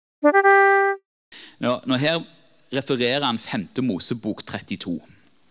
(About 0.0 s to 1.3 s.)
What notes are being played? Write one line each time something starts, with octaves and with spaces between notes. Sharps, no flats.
D4
G4
G4